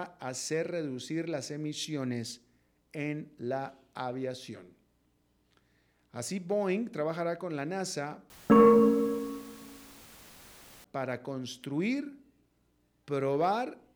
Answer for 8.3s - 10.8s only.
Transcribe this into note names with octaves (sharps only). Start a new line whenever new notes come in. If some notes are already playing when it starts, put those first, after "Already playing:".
A3 C#4 A#4 C#6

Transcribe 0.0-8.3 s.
hacer reducir las emisiones en la aviación. Así Boeing trabajará con la NASA